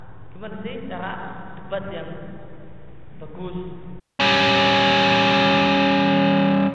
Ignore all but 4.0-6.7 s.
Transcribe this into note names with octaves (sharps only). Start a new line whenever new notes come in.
G3 C#4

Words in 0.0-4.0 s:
Gimana sih cara debat yang bagus